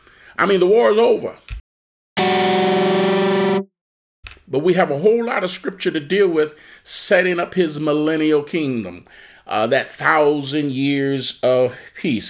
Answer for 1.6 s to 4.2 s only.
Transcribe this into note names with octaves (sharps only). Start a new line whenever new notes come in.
G3 F#4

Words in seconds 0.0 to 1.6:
I mean, the war is over,